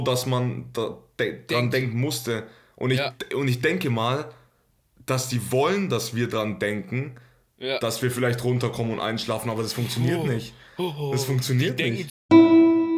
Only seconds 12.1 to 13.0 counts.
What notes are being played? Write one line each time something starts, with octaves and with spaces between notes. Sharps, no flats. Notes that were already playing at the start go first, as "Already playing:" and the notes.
E4